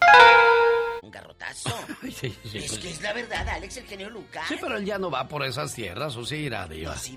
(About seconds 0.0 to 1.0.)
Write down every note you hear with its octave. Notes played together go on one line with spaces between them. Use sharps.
F5
G#5
B4
A#4